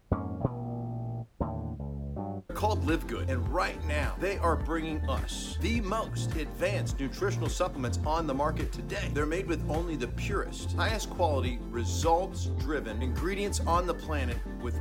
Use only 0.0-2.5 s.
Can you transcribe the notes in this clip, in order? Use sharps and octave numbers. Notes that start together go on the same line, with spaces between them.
F2 G#2 A#3 C#4
A1 A#2
D#2 A2 D3
C#2
G2 F#3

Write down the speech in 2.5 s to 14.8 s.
called Live Good, and right now they are bringing us the most advanced nutritional supplements on the market today. They're made with only the purest, highest quality, results driven ingredients on the planet, with